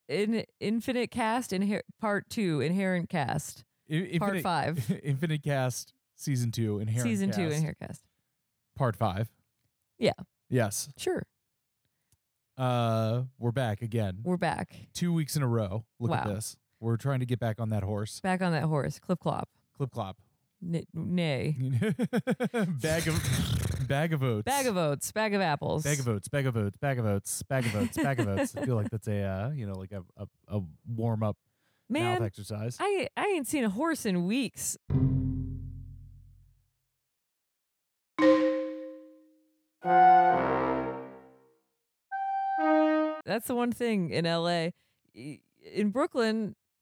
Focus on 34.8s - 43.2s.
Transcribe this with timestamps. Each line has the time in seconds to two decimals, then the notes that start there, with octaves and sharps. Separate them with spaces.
34.90 F#1 C3
38.19 D#4 C5
39.85 F3 F#5
40.33 C2 A#4
42.12 G5
42.59 D#4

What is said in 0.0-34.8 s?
In Infinite Cast, Inher- Part Two, Inherent Cast, Part Infinite- Five, Infinite Cast Season Two. Inherent Season Two, Cast, Inherent Cast. Part Five. Yeah. Yes. Sure, Uh, we're back again. we're back, Two weeks in a row. Look at Wow. this. We're trying to get back on that horse. back on that horse. Clip clop, Clip clop. N- nay, bag of bag of oats. bag of oats, bag of apples, bag of oats. Bag of oats. Bag of oats. Bag of oats. Bag of oats. I feel like that's a uh, you know like a a, a warm up mouth exercise. I I ain't seen a horse in weeks.